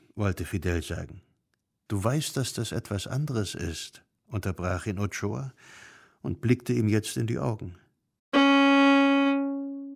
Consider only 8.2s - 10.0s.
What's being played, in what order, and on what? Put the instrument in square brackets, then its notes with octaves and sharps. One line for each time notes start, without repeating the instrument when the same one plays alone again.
[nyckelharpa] C#4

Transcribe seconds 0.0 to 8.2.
wollte Fidel sagen. Du weißt, dass das etwas anderes ist, unterbrach ihn Ochoa und blickte ihm jetzt in die Augen.